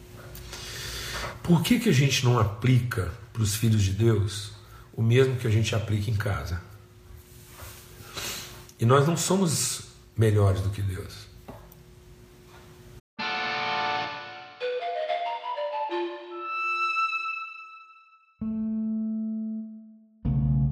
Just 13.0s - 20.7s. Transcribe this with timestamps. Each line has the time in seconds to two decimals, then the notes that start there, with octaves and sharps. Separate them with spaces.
13.19 D4 F4 A4 D5 F#5
14.61 B4
14.81 F5
14.94 D#5
15.08 F5
15.25 A#5
15.43 B5
15.56 D5
15.72 A5
15.90 F4
16.33 E6
18.41 A3
20.25 B1 C#3 A3 B3